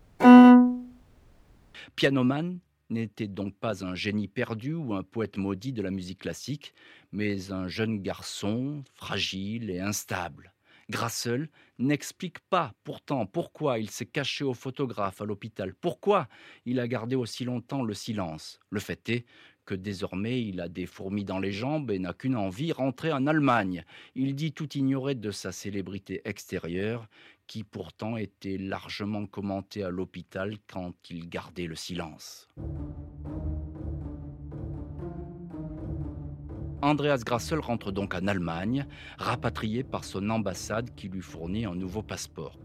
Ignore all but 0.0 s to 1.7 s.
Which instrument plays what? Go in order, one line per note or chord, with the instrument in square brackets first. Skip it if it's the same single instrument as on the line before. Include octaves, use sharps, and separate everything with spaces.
[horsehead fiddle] B3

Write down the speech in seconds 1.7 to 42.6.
Pianoman n'était donc pas un génie perdu ou un poète maudit de la musique classique, mais un jeune garçon fragile et instable. Grassel n'explique pas pourtant pourquoi il s'est caché au photographe à l'hôpital, pourquoi il a gardé aussi longtemps le silence. Le fait est que désormais il a des fourmis dans les jambes et n'a qu'une envie, rentrer en Allemagne. Il dit tout ignorer de sa célébrité extérieure, qui pourtant était largement commentée à l'hôpital quand il gardait le silence. Andreas Grassel rentre donc en Allemagne, rapatrié par son ambassade qui lui fournit un nouveau passeport.